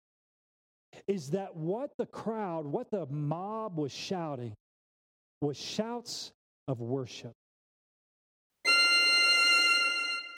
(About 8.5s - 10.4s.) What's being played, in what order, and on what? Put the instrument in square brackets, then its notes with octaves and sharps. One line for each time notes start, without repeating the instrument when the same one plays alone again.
[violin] F6 C7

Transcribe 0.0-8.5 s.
is that what the crowd, what the mob was shouting, was shouts of worship.